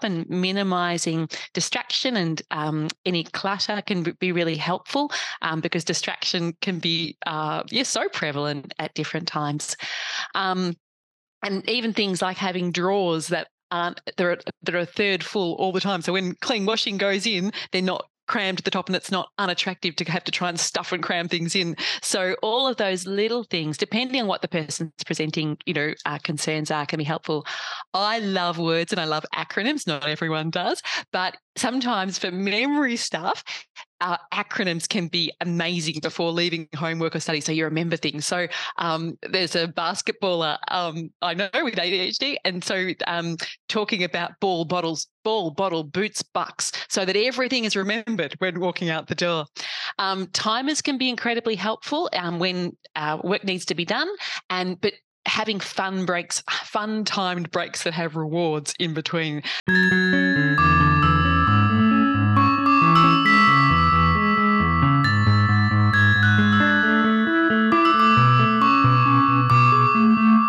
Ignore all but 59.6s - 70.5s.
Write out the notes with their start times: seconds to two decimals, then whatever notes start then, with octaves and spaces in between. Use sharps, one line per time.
59.68 F#3 G#6
59.75 A6
59.83 G#6
59.91 F#3
60.13 C#4
60.36 D3
60.58 E2 D6
60.80 D3
61.03 E2 E6
61.25 C#4
61.47 G#2 D6
61.70 A3
61.91 C#4
62.14 G#2
62.36 C#4 C#6
62.58 C#4
62.66 D6
62.81 E3
62.95 E6
63.04 C#4
63.25 G#3 B6
63.47 C#3
63.70 E2
63.92 E2
64.15 G#3
64.37 G#3
64.60 E2
64.82 C#3
65.04 G#2 A6
65.26 G#2
65.49 G#2
65.71 G#2
65.93 G#2 G#6
66.15 G#2
66.23 F#6
66.38 G#3
66.53 E6
66.60 D4
66.83 A3
67.04 A3
67.27 E4
67.50 A3
67.72 E4 D6
67.85 E6
67.94 A3
68.00 D6
68.17 B2
68.39 A3
68.61 C#4 C#6
68.84 B2
69.06 C#4
69.28 B2
69.50 B2 D6
69.72 G#4
69.95 A3
70.17 A3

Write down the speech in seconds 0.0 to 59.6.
And minimizing distraction and um, any clutter can be really helpful um, because distraction can be, uh, yeah, so prevalent at different times. Um, and even things like having drawers that aren't they're, they're a third full all the time. So when clean washing goes in, they're not crammed to the top and it's not unattractive to have to try and stuff and cram things in. So all of those little things, depending on what the person's presenting, you know, uh, concerns are, can be helpful. I love words and I love acronyms. Not everyone does, but sometimes for memory stuff, uh, acronyms can be amazing before leaving homework or study, so you remember things. So um, there's a basketballer um, I know with ADHD, and so um, talking about ball, bottles, ball, bottle, boots, bucks, so that everything is remembered when walking out the door. Um, timers can be incredibly helpful um, when uh, work needs to be done, and but having fun breaks, fun timed breaks that have rewards in between.